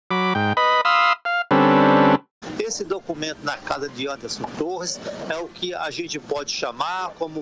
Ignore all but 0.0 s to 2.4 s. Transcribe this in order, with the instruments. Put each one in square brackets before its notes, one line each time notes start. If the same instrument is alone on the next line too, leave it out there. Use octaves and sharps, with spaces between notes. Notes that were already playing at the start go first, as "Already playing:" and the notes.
[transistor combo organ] F#3 B5 D6
G#2 G5
B4 D#5 B5
F5 B5 C6 D#6 E6
F5
D3 G3 C4 C#4 A4 B4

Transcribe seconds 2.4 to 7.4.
Esse documento na casa de Anderson Torres é o que a gente pode chamar, como